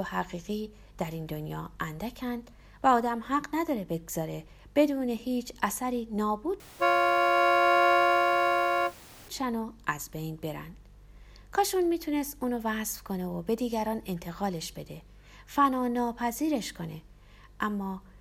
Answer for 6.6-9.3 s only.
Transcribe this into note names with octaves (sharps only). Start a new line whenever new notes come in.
F4 C#5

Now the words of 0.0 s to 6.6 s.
و حقیقی در این دنیا اندکند و آدم حق نداره بگذاره بدون هیچ اثری نابود